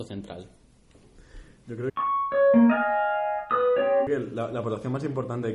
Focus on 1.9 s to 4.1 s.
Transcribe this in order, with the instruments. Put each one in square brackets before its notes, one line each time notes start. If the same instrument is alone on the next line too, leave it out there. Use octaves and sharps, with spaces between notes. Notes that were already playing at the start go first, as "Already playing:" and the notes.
[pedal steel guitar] C#6
C#5
A#3
D#5 F5 G#5
B4 D#6
C4 G4 C#5